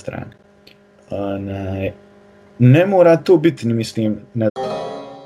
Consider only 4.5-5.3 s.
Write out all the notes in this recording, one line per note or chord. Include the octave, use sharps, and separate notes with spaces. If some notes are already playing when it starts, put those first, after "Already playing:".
C3
G#3
C#3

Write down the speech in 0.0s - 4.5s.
strane. Onaj, ne mora to biti, mislim, ne